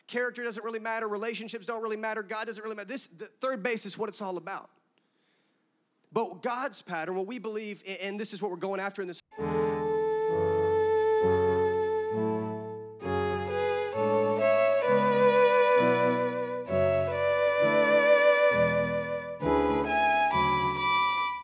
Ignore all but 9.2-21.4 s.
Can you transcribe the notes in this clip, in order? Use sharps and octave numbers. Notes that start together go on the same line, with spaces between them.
E2 D3 G#3 A4
F#2 C#3 E3
F#2 C#3 F#3
A2 F#3 A3 E4
F#2 C#3 F#3 G#4
G#4 B4
A2 G#3 D4 A4 C#5
C#5 E5
C#3 G#3 B3 B4 D5
B2 F#3 B3 E4
F#2 C#3 F#3 C#5 E5
B4 D5
D3 A3 E4
E2 B2 G#3
D2 D3 A3 C#4 E4 G#4 B4
E5 G#5
D2 C#3 F#3 B5 D6
B5 D6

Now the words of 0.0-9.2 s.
Character doesn't really matter. Relationships don't really matter. God doesn't really matter. This, the third base is what it's all about. But God's pattern, what we believe, and this is what we're going after in this